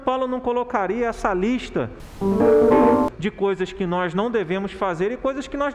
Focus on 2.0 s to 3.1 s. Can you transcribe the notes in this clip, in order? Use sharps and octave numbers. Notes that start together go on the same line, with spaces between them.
G3
A3
A#3 D4 A4 D5
A#3
C4 D#4 G4 D5 A5 C6
A#3
C4